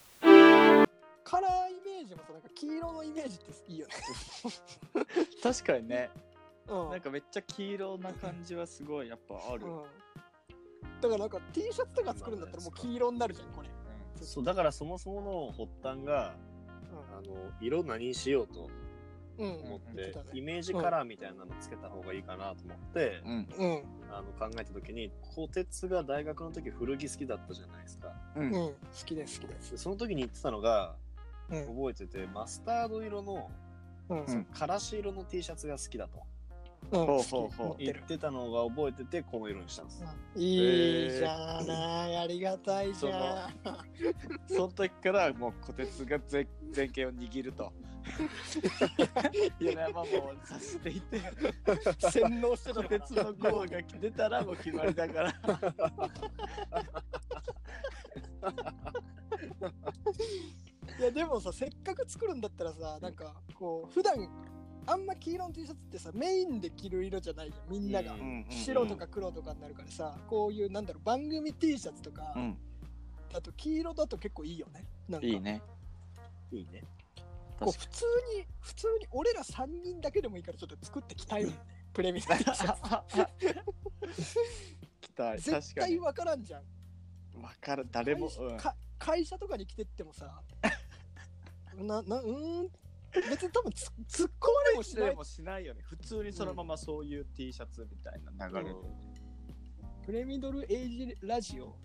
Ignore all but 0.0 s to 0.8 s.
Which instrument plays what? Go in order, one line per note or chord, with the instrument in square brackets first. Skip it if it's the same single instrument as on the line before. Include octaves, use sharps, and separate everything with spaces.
[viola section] D3 A3 D4 E4 G4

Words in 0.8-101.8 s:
カラーイメージもさなんか黄色のイメージっていいよね。確かにね。うん。なんかめっちゃ黄色な感じはすごいやっぱある、うん。だからなんか T シャツとか作るんだったらもう黄色になるじゃんこれ、そう、だからそもそもの発端が、うん。あの、色何にしようと、うん思って、言ってたね。イメージカラーみたいなのつけた方がいいかなと思って、うん。うん。あの考えた時に小鉄が大学の時古着好きだったじゃないですか。うん。うん。好きです好きです。でその時に言ってたのがうん。覚えててマスタード色のうん。うん。からし色の T シャツが好きだと。うんほう好きほう。ほう言ってたのが覚えててこの色にしたんです。いいじゃない。ありがたいじゃん。その時からもう小鉄が前前権を握ると。米山もさせていて。洗脳してた小鉄のゴーが出たらもう決まりだから。いやでもさせっかく作るんだったらさなんかこう普段 あんま黄色の T シャツってさメインで着る色じゃないじゃんみんなが、うん白とか黒とかになるからさこういうなんだろう番組 T シャツとか、うん。あと黄色だと結構いいよねなんか。いいね。いいね。こう普通 に普通に俺ら3人だけでもいいからちょっと作ってきたいもんね プレミアム T シャツ 来た絶確かに。対分からんじゃん。分かる誰も、うん。会社か会社とかに来てってもさななうーん別に多分つ突っ込まれもしない。しないもしないよね普通にそのままそういう T シャツみたいな流れで、プレミドルエイジラジオ？